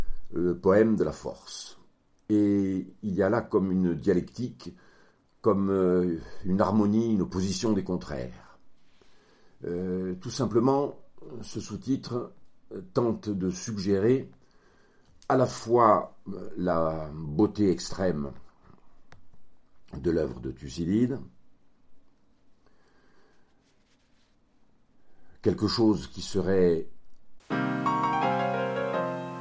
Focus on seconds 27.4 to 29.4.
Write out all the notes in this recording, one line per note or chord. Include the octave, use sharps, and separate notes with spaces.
C3 D#3 G3 A#3
A#5 C#6
A#5 C#6
G5
C3 G3 C4 F5 G#5
G5
C#5 F5
A#4
C5
A#4 C#5
C3 F3 C4 C5 D#5